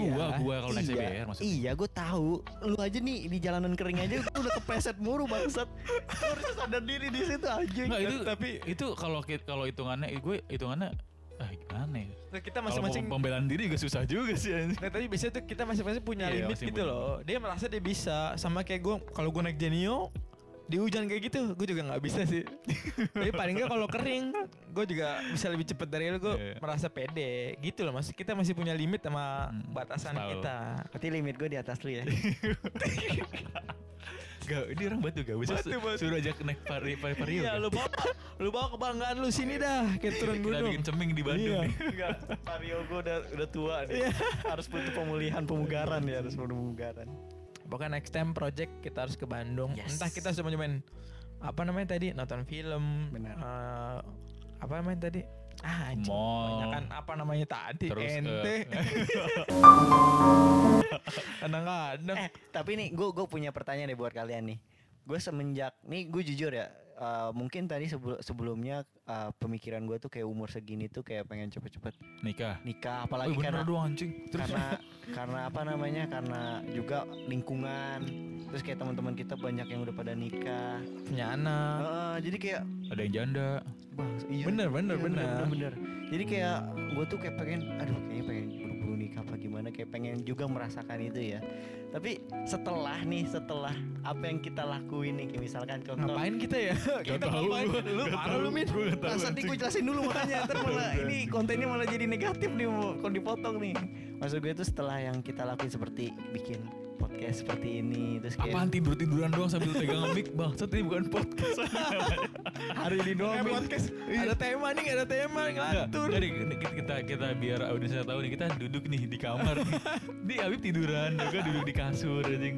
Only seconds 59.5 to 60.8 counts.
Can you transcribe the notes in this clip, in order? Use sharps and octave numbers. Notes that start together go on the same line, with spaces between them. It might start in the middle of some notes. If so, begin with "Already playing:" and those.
Already playing: F#2
D6
D3
C6
F#2
A3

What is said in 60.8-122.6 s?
Kadang-kadang. Eh, tapi nih gue gue punya pertanyaan nih buat kalian nih. Gue semenjak nih gue jujur ya, eh, mungkin tadi sebelum sebelumnya eh, pemikiran gue tuh kayak umur segini tuh kayak pengen cepet-cepet Nikah. nikah, Oh, apalagi bener karena doang anjing. Terus karena karena apa namanya karena juga lingkungan terus kayak teman-teman kita banyak yang udah pada nikah Punya anak. Heeh, jadi kayak ada yang janda. bang iya, Bener, bener, iya, bener. bener, bener. jadi kayak gue tuh kayak pengen aduh kayaknya pengen buru-buru nikah apa gimana kayak pengen juga merasakan itu ya Tapi setelah nih, setelah apa yang kita lakuin nih, kayak misalkan contoh. Ngapain kita ya? kita tahu ngapain? gua. Lu Gak parah lu Min. Nanti gue jelasin dulu makanya ntar malah ini kontennya malah jadi negatif nih mau kalau dipotong nih. Maksud gue itu setelah yang kita lakuin seperti bikin podcast seperti ini terus kayak Apaan tidur tiduran doang sambil pegang mic bang? ini bukan podcast. hari ini doang Eh, podcast. Ada tema nih, ada tema ngelantur. Jadi kita, kita kita biar audiensnya tahu nih kita duduk nih di kamar. Di Habib tiduran, juga duduk di kasur anjing.